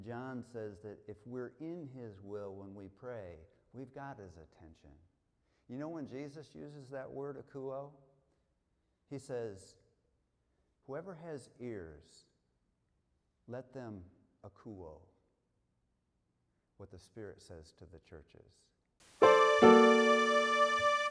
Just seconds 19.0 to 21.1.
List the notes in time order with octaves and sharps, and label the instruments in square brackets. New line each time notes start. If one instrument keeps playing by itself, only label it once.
[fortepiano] A4 C5 [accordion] D5 D6
[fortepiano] A#3 F#4 A4